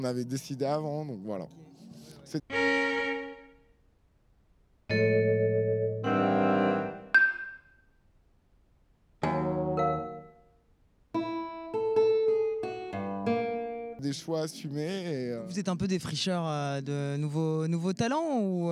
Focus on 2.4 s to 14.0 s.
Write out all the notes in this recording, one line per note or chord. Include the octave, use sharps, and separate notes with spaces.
C#4 A#4
A2 F3 G#3 A4 C#5 D#5
G2 D#3 E3 C4 F#5
G6
D#2 F#3 G#5
A#4 F5
E4
A4
A4
G#4
F#4
G2
A#3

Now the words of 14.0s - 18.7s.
des choix assumés. Et, euh, Vous êtes un peu des fricheurs euh, de nouveaux, nouveaux talents ou